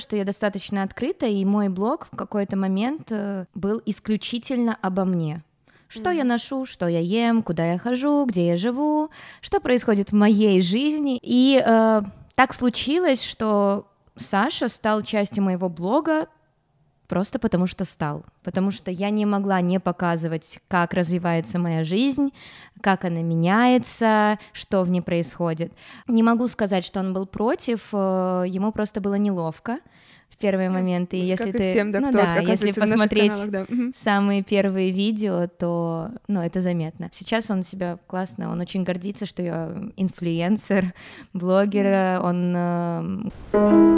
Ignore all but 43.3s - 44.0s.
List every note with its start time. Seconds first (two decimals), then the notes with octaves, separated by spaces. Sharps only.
43.54 G#3
43.70 E4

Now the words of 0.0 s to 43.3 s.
что я достаточно открыта, и мой блог в какой-то момент э, был исключительно обо мне. Что mm. я ношу, что я ем, куда я хожу, где я живу, что происходит в моей жизни. И э, так случилось, что Саша стал частью моего блога Просто потому что стал. Потому что я не могла не показывать, как развивается моя жизнь, как она меняется, что в ней происходит. Не могу сказать, что он был против, э, ему просто было неловко в первые моменты. И если как ты, и всем, да, ну, да, если посмотреть каналах, да. самые первые видео, то, ну, это заметно. Сейчас он себя классно, он очень гордится, что я инфлюенсер, блогер, он э,